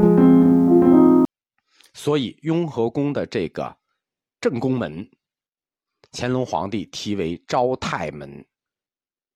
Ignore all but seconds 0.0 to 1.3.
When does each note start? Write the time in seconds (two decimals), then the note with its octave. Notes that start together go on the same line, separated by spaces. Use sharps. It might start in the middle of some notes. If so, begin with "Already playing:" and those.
Already playing: F3 G#3
0.18 C4
0.42 C4
0.68 F4
0.82 C4
0.91 D#4